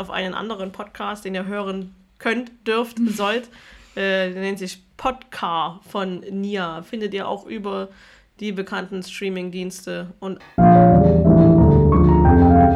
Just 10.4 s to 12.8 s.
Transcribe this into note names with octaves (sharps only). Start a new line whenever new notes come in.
A#1 A#2 F3 F5
C#5
E2 C#3 G3 D5
A#1 A2 E3 G3 E5
E1 D2 D3 G3 A#5
D2 C#3 F3 C#6
A#5
F1 F2 C#3 G5
G5
F5
C#3 G5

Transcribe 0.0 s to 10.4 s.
auf einen anderen Podcast, den ihr hören könnt, dürft, sollt. Äh, der nennt sich Podcar von Nia. Findet ihr auch über die bekannten Streaming-Dienste. Und